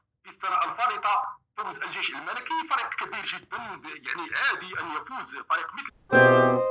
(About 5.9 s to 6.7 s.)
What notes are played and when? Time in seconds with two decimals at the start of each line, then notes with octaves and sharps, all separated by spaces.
6.13 E2 B2 E3 C4 G4 C5 D#5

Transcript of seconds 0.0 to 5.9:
في السنة الفارطة فوز الجيش الملكي فريق كبير جدا يعني عادي أن يفوز فريق مثل